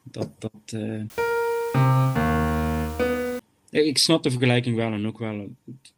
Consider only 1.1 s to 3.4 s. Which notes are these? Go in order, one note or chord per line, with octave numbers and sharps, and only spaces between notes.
A#4
C3
D#2
B3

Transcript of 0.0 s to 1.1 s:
Dat, dat,